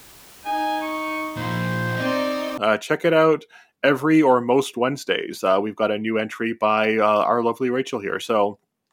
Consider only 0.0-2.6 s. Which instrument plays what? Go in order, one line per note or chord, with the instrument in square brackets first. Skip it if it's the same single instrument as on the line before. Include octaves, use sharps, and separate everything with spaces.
[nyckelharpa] D#4 [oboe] G#5
[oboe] C#6
[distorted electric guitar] A#2 F3 [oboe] C5
[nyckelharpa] C4 D5 [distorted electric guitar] D#4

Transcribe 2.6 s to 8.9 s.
Uh, check it out every or most Wednesdays. Uh, we've got a new entry by uh, our lovely Rachael here. So